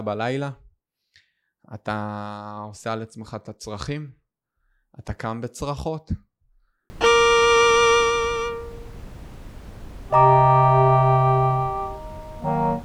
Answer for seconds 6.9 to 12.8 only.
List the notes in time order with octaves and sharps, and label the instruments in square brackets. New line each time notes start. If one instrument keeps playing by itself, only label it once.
[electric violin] A#4 D6
[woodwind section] C3 [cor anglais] G4 [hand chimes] D#5 A#5 D6
[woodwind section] D#3 F#3 A#3